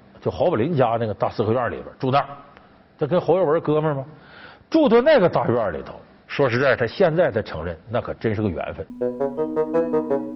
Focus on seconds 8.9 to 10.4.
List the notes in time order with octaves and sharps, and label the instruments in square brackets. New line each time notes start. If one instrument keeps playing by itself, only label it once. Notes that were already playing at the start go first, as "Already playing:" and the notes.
Already playing: [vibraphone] B3
[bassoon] B2 [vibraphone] B3
[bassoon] C#3
[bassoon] D#3 [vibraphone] D#4
[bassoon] D#3
[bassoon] E3 [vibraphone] B3
[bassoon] D#3
[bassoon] C#3 [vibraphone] B3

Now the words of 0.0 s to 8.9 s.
就侯宝林家那个大四合院里边住那儿。他跟侯耀文哥们儿吗？住到那个大院里头，说实在，他现在才承认，那可真是个缘分。